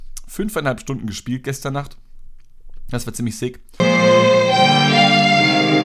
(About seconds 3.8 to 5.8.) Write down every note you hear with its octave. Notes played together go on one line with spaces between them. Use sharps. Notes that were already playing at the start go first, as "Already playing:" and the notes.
Already playing: A#2 F3 G#3 C5
D3 G3 A#3 G5
F5
C3 D#3 G#3